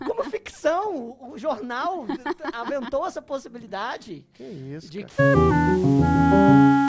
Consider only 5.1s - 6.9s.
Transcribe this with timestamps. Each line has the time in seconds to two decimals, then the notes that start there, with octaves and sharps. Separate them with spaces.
5.18 C#3 C#5
5.34 E2 G4
5.51 E2 D4
5.67 F#3
5.84 C#3
5.99 E2 C#4
6.15 E2
6.31 G3
6.48 C#3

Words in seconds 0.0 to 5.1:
Como ficção, o, jornal aventou essa possibilidade que isso, de cara.